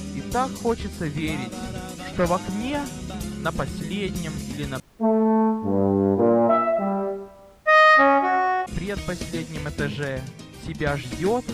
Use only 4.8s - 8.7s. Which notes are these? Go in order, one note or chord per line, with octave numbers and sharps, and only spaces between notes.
A3
G2
A#2
E5
G3
D#5
C#4
F#4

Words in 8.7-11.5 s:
предпоследнем этаже тебя ждет